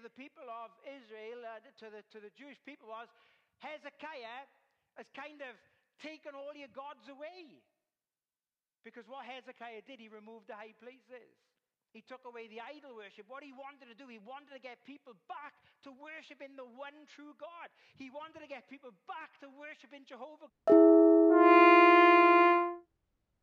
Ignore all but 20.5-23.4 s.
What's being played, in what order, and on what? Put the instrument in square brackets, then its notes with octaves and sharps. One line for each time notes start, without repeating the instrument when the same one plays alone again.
[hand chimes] E4 G#4 E5
[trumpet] F4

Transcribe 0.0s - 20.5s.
the people of Israel, uh, to, the, to the Jewish people, was Hezekiah has kind of taken all your gods away. Because what Hezekiah did, he removed the high places. He took away the idol worship. What he wanted to do, he wanted to get people back to worship in the one true God. He wanted to get people back to worship in Jehovah